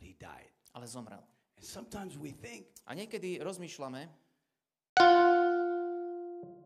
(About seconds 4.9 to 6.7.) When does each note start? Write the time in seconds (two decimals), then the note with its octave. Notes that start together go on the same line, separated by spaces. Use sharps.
4.97 F4 F#5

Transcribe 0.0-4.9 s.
he died. ale zomrel. And sometimes we think A niekedy rozmýšľame,